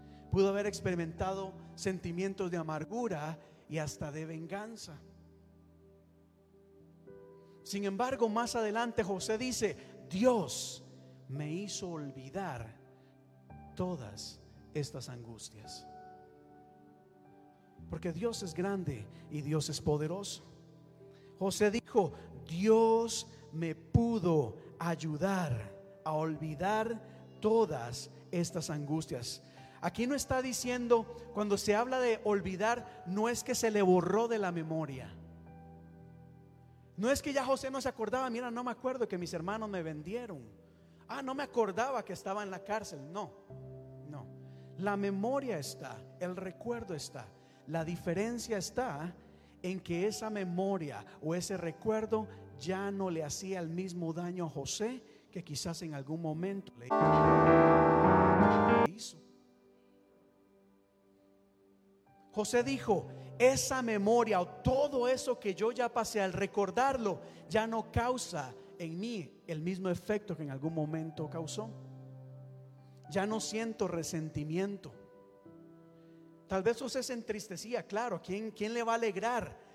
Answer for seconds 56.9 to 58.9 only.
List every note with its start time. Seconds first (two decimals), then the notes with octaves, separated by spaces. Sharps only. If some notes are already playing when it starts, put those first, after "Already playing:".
Already playing: A3 D4 G4
57.01 D#2 D#3
57.24 E2 E3
57.46 E2 E3
58.04 F#2 F#3
58.38 G#2 G#3 D4 G4 A#4 D5 F5
58.68 A#3